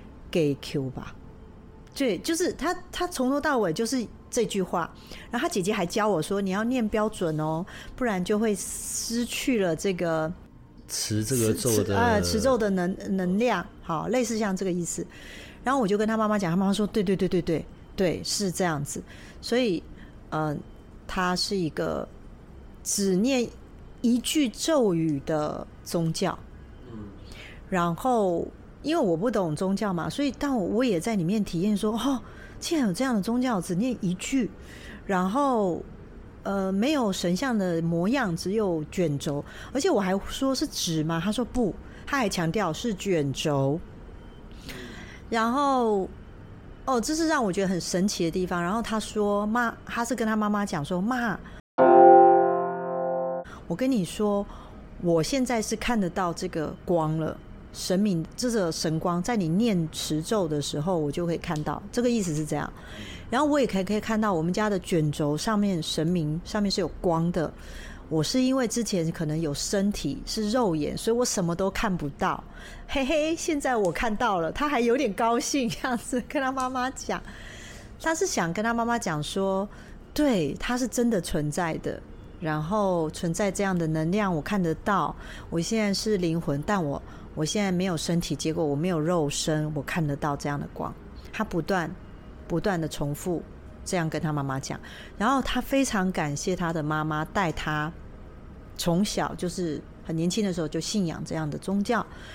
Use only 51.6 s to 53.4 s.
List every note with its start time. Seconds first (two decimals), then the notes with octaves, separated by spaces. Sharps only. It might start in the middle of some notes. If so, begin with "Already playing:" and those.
51.78 C3 F3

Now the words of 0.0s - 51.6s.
给 Q 吧？对，就是他，他从头到尾就是。这句话，然后他姐姐还教我说：“你要念标准哦，不然就会失去了这个持这个咒的呃持咒的能能量。”好，类似像这个意思。然后我就跟他妈妈讲，他妈妈说：“对对对对对对，是这样子。”所以，嗯、呃，他是一个只念一句咒语的宗教。嗯。然后，因为我不懂宗教嘛，所以但我我也在里面体验说：“哦。”竟然有这样的宗教，只念一句，然后呃没有神像的模样，只有卷轴，而且我还说是纸吗？他说不，他还强调是卷轴。然后哦，这是让我觉得很神奇的地方。然后他说妈，他是跟他妈妈讲说妈，